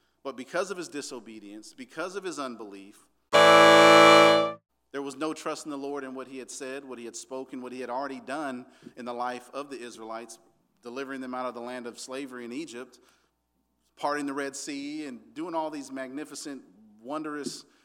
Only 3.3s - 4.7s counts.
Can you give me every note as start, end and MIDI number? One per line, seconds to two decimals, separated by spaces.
3.33 4.49 45
3.33 4.49 52
3.33 4.49 74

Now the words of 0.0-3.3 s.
But because of his disobedience, because of his unbelief,